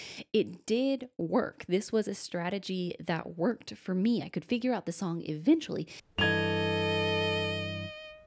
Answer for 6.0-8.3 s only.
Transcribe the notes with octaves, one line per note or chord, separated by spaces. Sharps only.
G2 E3 A4 D#5 G#6 F7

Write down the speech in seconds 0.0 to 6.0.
It did work. This was a strategy that worked for me. I could figure out the song eventually.